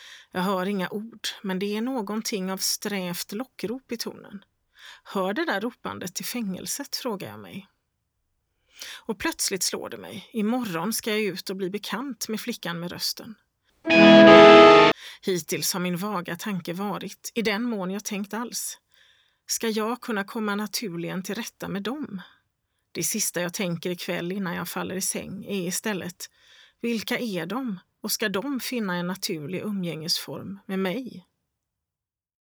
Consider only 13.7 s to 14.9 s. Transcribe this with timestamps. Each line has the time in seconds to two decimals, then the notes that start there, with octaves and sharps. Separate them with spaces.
13.90 C#3 E3 G#3 B3 E4 G#5
14.27 D#3 G#4 A4 A5